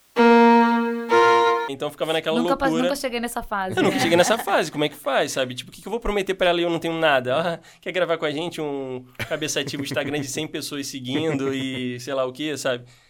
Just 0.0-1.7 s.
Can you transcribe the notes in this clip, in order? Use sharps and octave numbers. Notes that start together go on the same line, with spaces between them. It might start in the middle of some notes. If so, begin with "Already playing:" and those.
A#3
F4 A#4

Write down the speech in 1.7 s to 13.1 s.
Então eu ficava naquela Nunca, loucura. nunca cheguei nessa fase. Eu nunca né? cheguei nessa fase, como é que faz, sabe? Tipo, o que, que eu vou prometer pra ela e eu não tenho nada? Ela quer gravar com a gente um cabeçativo Instagram de 100 pessoas seguindo e sei lá o que, sabe?